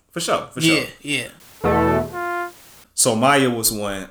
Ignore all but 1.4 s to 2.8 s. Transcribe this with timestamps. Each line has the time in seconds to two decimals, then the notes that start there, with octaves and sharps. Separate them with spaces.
1.63 E2 B2 A3 A4
2.13 F4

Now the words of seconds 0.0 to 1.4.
for sure. For Yeah, sure. yeah.